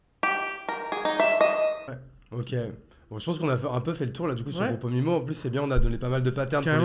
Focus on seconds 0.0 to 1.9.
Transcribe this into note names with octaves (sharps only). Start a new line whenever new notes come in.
G4
A#4
G#4
D#4
E5
D#5